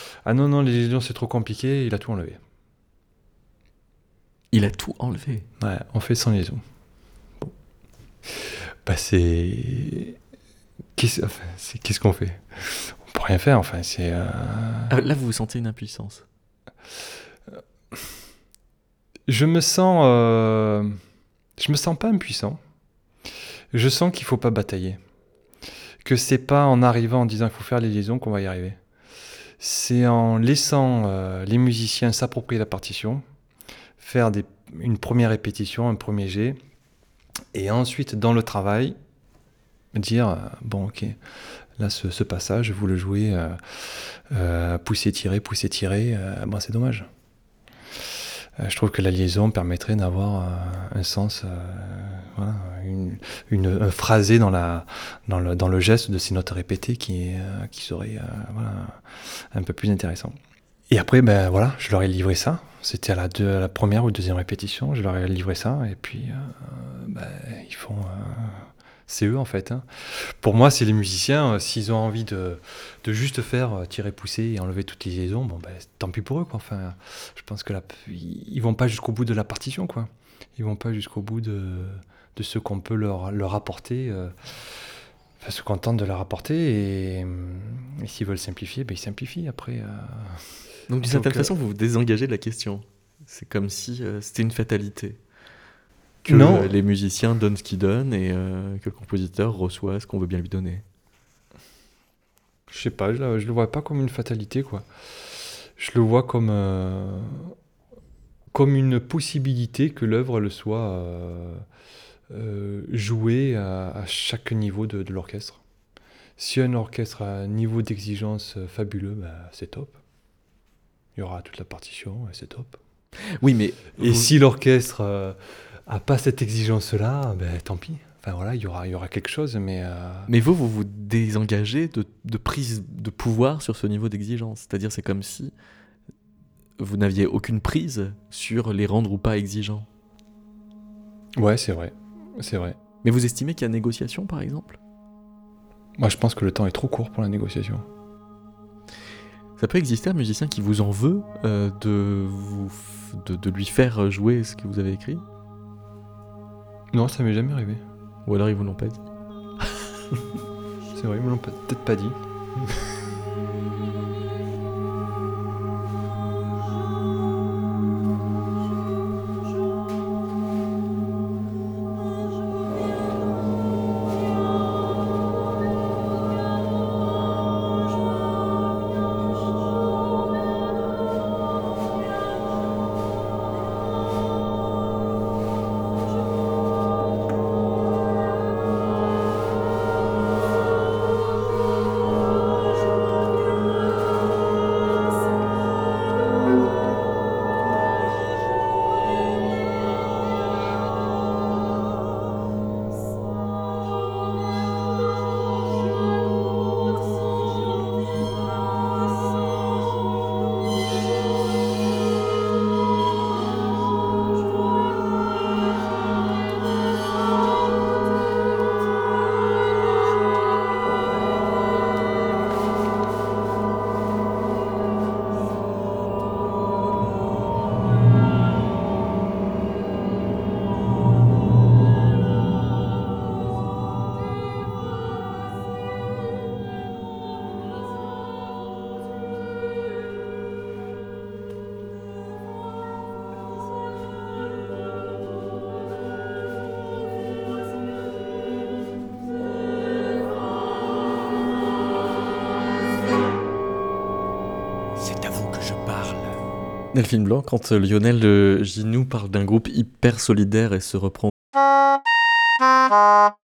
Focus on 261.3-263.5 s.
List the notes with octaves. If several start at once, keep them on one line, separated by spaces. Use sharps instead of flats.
C#4
A#5
C4
G#3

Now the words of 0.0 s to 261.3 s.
Ah non, non, les c'est trop compliqué, il a tout enlevé. Il a tout enlevé Ouais, on fait sans liaison. Bon. Bah c'est Qu'est-ce qu'on fait? On peut rien faire, enfin, c'est... Euh, ah, là, vous vous sentez une impuissance Je me sens... Euh, je me sens pas impuissant. Je sens qu'il faut pas batailler. Que c'est pas en arrivant en disant qu'il faut faire les liaisons qu'on va y arriver. C'est en laissant euh, les musiciens s'approprier la partition, faire des, une première répétition, un premier jet, et ensuite, dans le travail, dire, euh, bon ok, là ce, passage, vous le jouez euh, euh, pousser, tirer, pousser, tirer, bon c'est dommage. je trouve que la liaison permettrait d'avoir un sens, voilà, une, un phrasé dans, la, dans, le, dans le geste de ces notes répétées qui, qui serait voilà, un peu plus intéressant. Et après, ben voilà, je leur ai livré ça. C'était à la, la première ou deuxième répétition, je leur ai livré ça. Et puis, ben, ils font c'est eux en fait. hein. Pour moi, c'est les musiciens. euh, S'ils ont envie de, de juste faire euh, tirer, pousser et enlever toutes les liaisons, bon, ben, tant pis pour eux. Quoi. Enfin, je pense que la, ils vont pas jusqu'au bout de la partition. Quoi. Ils vont pas jusqu'au bout de, de ce qu'on peut leur, leur apporter. euh, enfin, se contentent de leur apporter et, hum, et s'ils veulent simplifier, ben, ils simplifient. Après, euh, Donc d'une certaine façon, vous vous désengagez de la question. C'est comme si c'était une fatalité. Que Non. les musiciens donnent ce qu'ils donnent et euh, que le compositeur reçoit ce qu'on veut bien lui donner. Je sais pas, je, je le vois pas comme une fatalité, quoi. Je le vois comme, euh, comme une possibilité que l'œuvre le soit euh, euh, jouée à, à chaque niveau de, de l'orchestre. Si un orchestre a un niveau d'exigence fabuleux, bah, c'est top. Il y aura toute la partition et c'est top. Oui, mais Et vous- si l'orchestre euh, a pas cette exigence-là, ben tant pis. Enfin voilà, il y aura, il y aura quelque chose, mais... euh, Mais vous, vous vous désengagez de, de prise de pouvoir sur ce niveau d'exigence. C'est-à-dire, c'est comme si vous n'aviez aucune prise sur les rendre ou pas exigeants. Ouais, c'est vrai. C'est vrai. Mais vous estimez qu'il y a négociation, par exemple? Moi, je pense que le temps est trop court pour la négociation. Ça peut exister un musicien qui vous en veut euh, de, vous, f- de, de lui faire jouer ce que vous avez écrit? Non, ça m'est jamais arrivé. Ou alors ils vous l'ont pas dit C'est vrai, ils me l'ont peut-être pas dit. Delphine Blanc, quand euh, Lionel euh, Ginoux parle d'un groupe hyper solidaire et se reprend